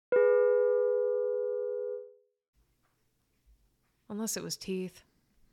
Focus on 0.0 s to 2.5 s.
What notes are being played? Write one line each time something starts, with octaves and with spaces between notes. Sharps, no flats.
G#4 B4